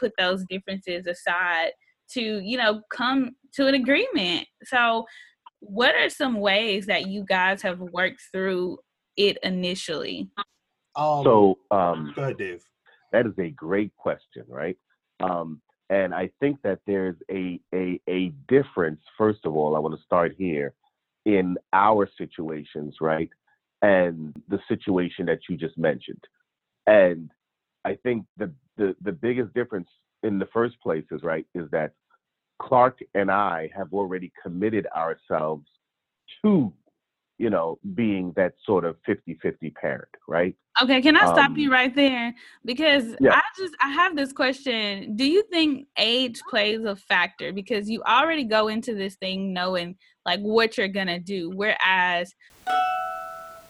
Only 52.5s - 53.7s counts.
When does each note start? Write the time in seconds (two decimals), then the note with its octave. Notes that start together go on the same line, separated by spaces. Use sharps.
52.67 E5 F#5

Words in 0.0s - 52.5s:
put those differences aside to you know come to an agreement so what are some ways that you guys have worked through it initially Um, So um, go ahead, Dave. that is a great question, right? Um, and I think that there's a, a a difference. First of all, I want to start here in our situations, right, and the situation that you just mentioned. And I think the the the biggest difference in the first place is right is that Clark and I have already committed ourselves to, you know, being that sort of 50-50 parent, right? okay can i stop Um, you right there because Yeah. i just i have this question do you think age plays a factor because you already go into this thing knowing like what you're gonna do whereas